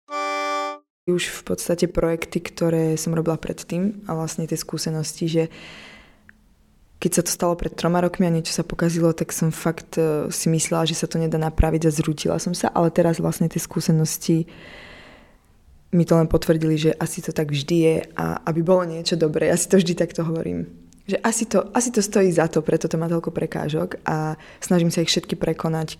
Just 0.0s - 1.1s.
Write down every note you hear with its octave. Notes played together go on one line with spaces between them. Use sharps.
D4 G4 D6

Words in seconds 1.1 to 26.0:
už v podstate projekty, ktoré som robila predtým a vlastne tie skúsenosti, že keď sa to stalo pred troma rokmi a niečo sa pokazilo, tak som fakt e, si myslela, že sa to nedá napraviť a zrútila som sa, ale teraz vlastne tie skúsenosti mi to len potvrdili, že asi to tak vždy je a aby bolo niečo dobré, ja si to vždy takto hovorím že asi to, asi to stojí za to, preto to má toľko prekážok a snažím sa ich všetky prekonať,